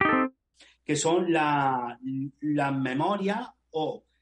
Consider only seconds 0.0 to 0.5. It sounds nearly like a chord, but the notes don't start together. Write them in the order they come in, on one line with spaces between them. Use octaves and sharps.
G4 D#4 A4 C4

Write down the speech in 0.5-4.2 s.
que son las la memorias o